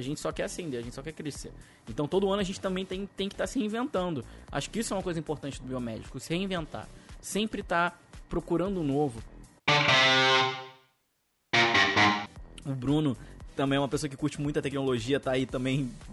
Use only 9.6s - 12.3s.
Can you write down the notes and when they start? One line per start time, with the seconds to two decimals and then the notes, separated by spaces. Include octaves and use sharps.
9.69 D3
9.89 C3
11.55 A#2
11.75 G2
11.97 G#2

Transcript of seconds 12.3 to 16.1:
O Bruno também é uma pessoa que curte muita tecnologia, tá aí também